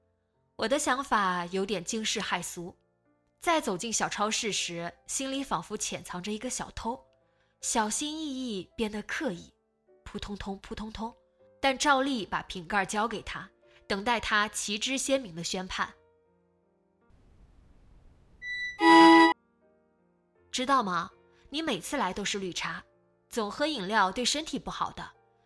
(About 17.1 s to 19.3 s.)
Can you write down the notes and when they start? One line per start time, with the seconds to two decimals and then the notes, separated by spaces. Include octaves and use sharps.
18.41 B6
18.81 E4 G#4 B5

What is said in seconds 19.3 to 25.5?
知道吗？你每次来都是绿茶，总喝饮料对身体不好的，